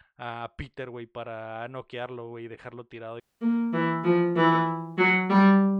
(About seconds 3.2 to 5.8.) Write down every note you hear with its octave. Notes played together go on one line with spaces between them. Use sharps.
A#3
E3
F3
E3
F#3
G3